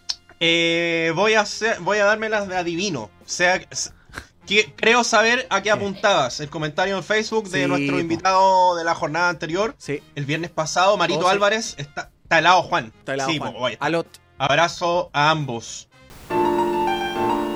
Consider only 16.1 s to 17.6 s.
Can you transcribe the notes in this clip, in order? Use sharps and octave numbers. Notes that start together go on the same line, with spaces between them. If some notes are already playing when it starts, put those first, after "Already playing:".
A#2 F3 A3 D4 A5
A#5
A#5
A5
G5
G5
A#2 A3 D4 A5
A#5